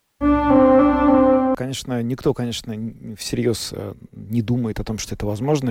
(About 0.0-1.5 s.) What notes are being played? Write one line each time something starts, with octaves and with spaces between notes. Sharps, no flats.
D4
C4
D4
C4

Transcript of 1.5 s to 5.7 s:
Конечно, никто, конечно, всерьез э, не думает о том, что это возможно.